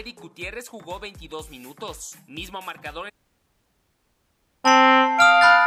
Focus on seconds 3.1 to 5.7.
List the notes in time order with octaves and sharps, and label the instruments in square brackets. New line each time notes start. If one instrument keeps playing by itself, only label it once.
[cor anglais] C4 [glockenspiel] A5 C7
[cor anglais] F5 [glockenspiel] D#6 F6 D7
[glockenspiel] B5 F#6 A6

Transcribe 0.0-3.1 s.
Eric Gutiérrez jugó 22 minutos. Mismo marcador